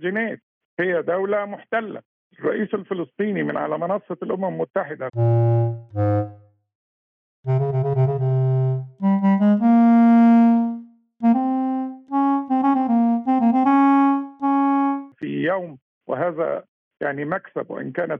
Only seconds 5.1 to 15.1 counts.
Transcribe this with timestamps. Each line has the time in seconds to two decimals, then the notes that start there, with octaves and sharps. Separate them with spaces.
5.16 A#2
5.93 G#2
7.47 C3
7.59 C#3
7.72 C3
7.83 C#3
7.95 C3
8.07 C#3
8.19 C3
9.03 G3
9.22 G3
9.40 G#3
9.60 A#3
11.23 A#3
11.34 C4
12.11 C#4
12.50 C4
12.63 C#4
12.75 C4
12.89 A#3
13.27 C4
13.41 A#3
13.53 C4
13.66 C#4
14.43 C#4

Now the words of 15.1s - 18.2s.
في يوم وهذا يعني مكسب وإن كان